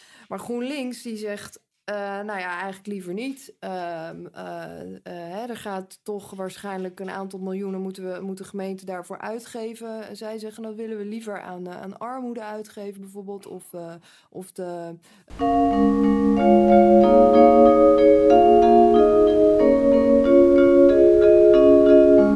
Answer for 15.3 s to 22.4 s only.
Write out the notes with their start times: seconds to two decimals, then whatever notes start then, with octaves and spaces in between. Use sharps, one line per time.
15.39 C#4 A#4 F5
15.71 G#3 C#4 A#4
16.04 G#3 C#4 A#4
16.37 G#3 F4 C#5 F5
16.68 G#3 F4 C#5 F5
17.00 A#3 D#4 G#4 C#5 F5
17.33 A#3 D#4 G#4 C#5 F5
17.66 D#4 G#4 C#5
17.98 D#4 G#4 C#5
18.30 A#3 F4 G#4 F5
18.62 A#3 F4 G#4 F5
18.94 D#4 G#4 D#5
19.27 D#4 G#4 D#5
19.59 A#3 C#4 A#4 C#5
19.92 A#3 C#4 A#4 C#5
20.24 C#4 F4 C#5
20.56 C#4 F4 C#5
20.89 F4 G#4 D#5
21.21 F4 G#4 D#5
21.53 C#4 F4 G#4 D#5
21.86 C#4 F4 G#4 D#5
22.18 G#3 C#4